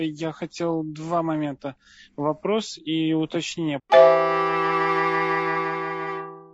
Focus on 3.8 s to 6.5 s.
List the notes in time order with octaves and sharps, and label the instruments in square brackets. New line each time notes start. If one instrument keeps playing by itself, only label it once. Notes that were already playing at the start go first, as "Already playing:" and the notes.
[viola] E3 G4 [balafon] C5 E5 G#5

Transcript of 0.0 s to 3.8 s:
я хотел два момента. Вопрос и уточнение